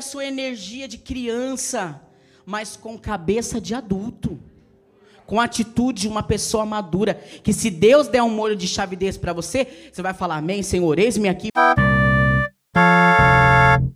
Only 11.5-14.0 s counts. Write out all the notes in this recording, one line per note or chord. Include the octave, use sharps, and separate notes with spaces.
B3 E4 G5
C2 A#2 D5
F3 A4 C#5 F5
F1 D2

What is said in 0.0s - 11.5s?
sua energia de criança, mas com cabeça de adulto. Com atitude de uma pessoa madura, que se Deus der um molho de chave desse para você, você vai falar: Amém, Senhor, eis-me aqui